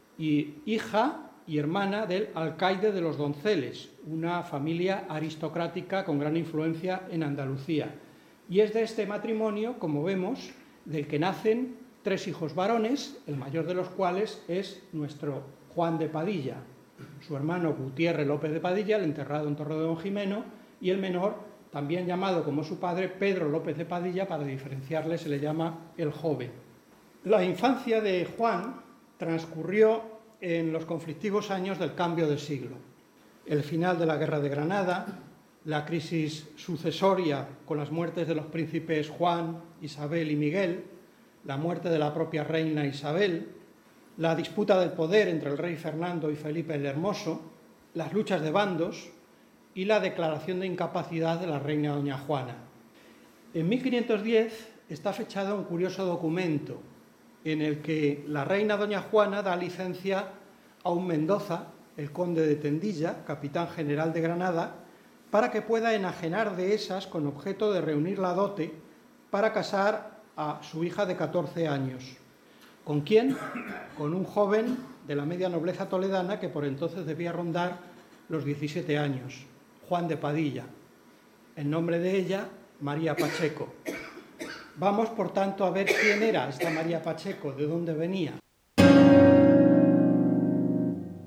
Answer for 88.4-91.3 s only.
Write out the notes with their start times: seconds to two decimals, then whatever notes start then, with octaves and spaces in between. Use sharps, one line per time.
88.78 G2 B2 F3 C#4 D#4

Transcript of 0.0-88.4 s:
y hija y hermana del alcaide de los Donceles, una familia aristocrática con gran influencia en Andalucía. Y es de este matrimonio, como vemos, del que nacen tres hijos varones, el mayor de los cuales es nuestro Juan de Padilla, su hermano Gutiérrez López de Padilla, el enterrado en Torre de Don Jimeno, y el menor, también llamado como su padre, Pedro López de Padilla, para diferenciarle se le llama el joven. La infancia de Juan transcurrió en los conflictivos años del cambio de siglo. El final de la Guerra de Granada, la crisis sucesoria con las muertes de los príncipes Juan, Isabel y Miguel, la muerte de la propia reina Isabel, la disputa del poder entre el rey Fernando y Felipe el Hermoso, las luchas de bandos y la declaración de incapacidad de la reina doña Juana. En 1510 está fechado un curioso documento en el que la reina doña Juana da licencia a un Mendoza, el conde de Tendilla, capitán general de Granada, para que pueda enajenar de esas con objeto de reunir la dote para casar a su hija de 14 años. ¿Con quién? Con un joven de la media nobleza toledana que por entonces debía rondar los 17 años, Juan de Padilla. En nombre de ella, María Pacheco. Vamos, por tanto, a ver quién era esta María Pacheco, de dónde venía.